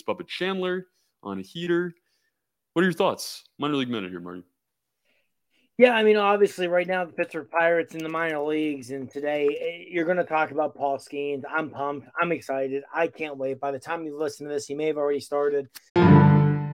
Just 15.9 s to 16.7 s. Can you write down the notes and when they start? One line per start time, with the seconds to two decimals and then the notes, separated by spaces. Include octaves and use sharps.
15.96 F3
16.02 G2
16.08 D3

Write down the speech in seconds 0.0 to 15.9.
Bubba Chandler on a heater. What are your thoughts? Minor league minute here, Marty. Yeah, I mean, obviously, right now the Pittsburgh Pirates in the minor leagues, and today eh, you're going to talk about Paul Skenes. I'm pumped. I'm excited. I can't wait. By the time you listen to this, he may have already started.